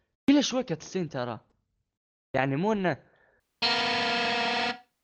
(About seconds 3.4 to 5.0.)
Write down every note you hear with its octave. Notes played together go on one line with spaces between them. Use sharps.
A#3 B3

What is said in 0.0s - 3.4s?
كل شوي cutscene ترى. يعني مو إنه